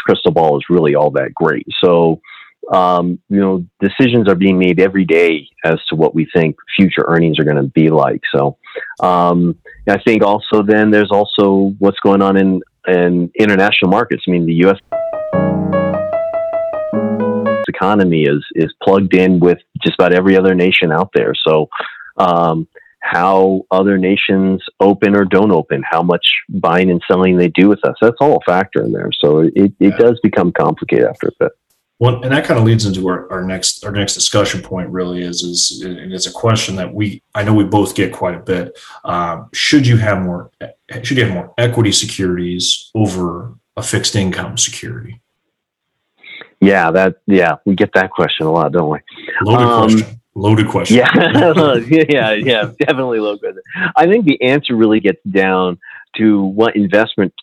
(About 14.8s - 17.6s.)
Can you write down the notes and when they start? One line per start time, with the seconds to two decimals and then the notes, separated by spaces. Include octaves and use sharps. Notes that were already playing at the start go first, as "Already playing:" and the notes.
14.92 E5
15.13 D#5
15.33 F#2 D#3 G#3 C#5
15.73 C#5
15.94 D#5
16.13 E5
16.34 E5
16.53 E5
16.73 D#5
16.93 A2 G#3 C#5
17.20 B4
17.46 C#5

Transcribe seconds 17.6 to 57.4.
economy is is plugged in with just about every other nation out there. So, um, how other nations open or don't open, how much buying and selling they do with us, that's all a factor in there. So it, it yeah. does become complicated after a bit. Well, and that kind of leads into our, our next our next discussion point. Really, is is and it's a question that we I know we both get quite a bit. Um, should you have more? Should you have more equity securities over a fixed income security? Yeah, that yeah, we get that question a lot, don't we? Loaded um, question. Loaded question. Yeah, yeah, yeah, definitely loaded question. I think the answer really gets down to what investment